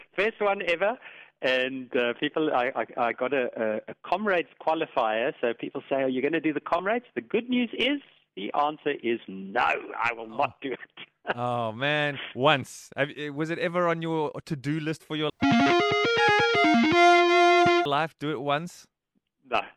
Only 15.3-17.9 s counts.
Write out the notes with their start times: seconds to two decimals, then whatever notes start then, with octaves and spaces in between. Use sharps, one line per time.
15.42 C#4 F5
15.52 A#3
15.60 C#4
15.66 G#4
15.70 F4
15.80 G#4
15.92 G#4
16.05 A#4
16.17 A#4 G#5
16.29 G#4
16.40 A#4
16.54 G#4 F5
16.64 D#4
16.74 A#3
16.83 D#4
16.92 F4 F5
17.30 F5
17.67 F4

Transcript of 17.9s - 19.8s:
life? Do it once. No,